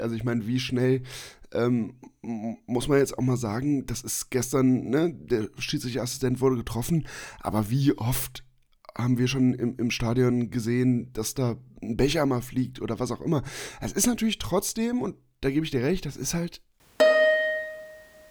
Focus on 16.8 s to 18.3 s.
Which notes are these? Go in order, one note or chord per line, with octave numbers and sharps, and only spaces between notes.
D#5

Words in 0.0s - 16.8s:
Also ich meine, wie schnell ähm, muss man jetzt auch mal sagen, das ist gestern, ne, der Schiedsrichterassistent wurde getroffen, aber wie oft haben wir schon im, im Stadion gesehen, dass da ein Becher mal fliegt oder was auch immer. Es ist natürlich trotzdem, und da gebe ich dir recht, das ist halt